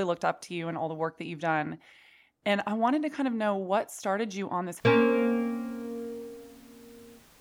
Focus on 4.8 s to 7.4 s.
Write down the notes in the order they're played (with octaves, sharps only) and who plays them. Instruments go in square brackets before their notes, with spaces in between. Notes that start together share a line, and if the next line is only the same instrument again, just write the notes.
[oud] A#3 C4 C#4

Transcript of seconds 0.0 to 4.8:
looked up to you and all the work that you've done. And I wanted to kind of know what started you on this